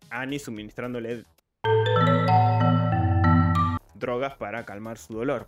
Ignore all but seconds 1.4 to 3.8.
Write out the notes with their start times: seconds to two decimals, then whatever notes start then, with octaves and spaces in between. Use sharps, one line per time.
1.64 A2 A4
1.86 B4
1.96 E3 B3
2.07 C#5
2.28 A2 F#5
2.60 E3 B3
2.92 F#2
3.24 E3 B3
3.55 D6